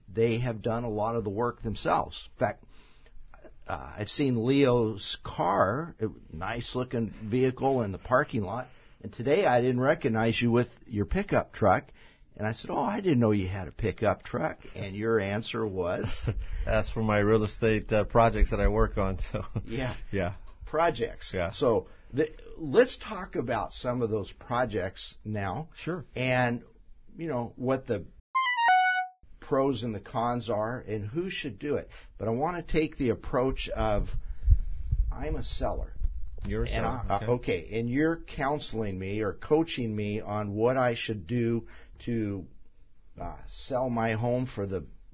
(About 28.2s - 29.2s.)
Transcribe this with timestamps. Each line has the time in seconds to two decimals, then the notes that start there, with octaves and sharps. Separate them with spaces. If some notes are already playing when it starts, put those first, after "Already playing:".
28.35 C6
28.46 B5
28.57 A#5
28.68 F#5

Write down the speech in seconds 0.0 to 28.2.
they have done a lot of the work themselves. In fact uh, I've seen Leo's car, a nice looking vehicle in the parking lot. And today I didn't recognize you with your pickup truck. And I said, "Oh, I didn't know you had a pickup truck." And your answer was, "That's for my real estate uh, projects that I work on." So yeah, yeah, projects. Yeah. So the, let's talk about some of those projects now. Sure. And you know what the